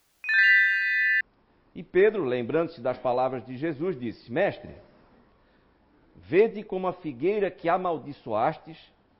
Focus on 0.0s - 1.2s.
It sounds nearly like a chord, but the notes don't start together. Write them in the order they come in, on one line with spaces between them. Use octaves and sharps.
D#7 A6 G6 B6 F7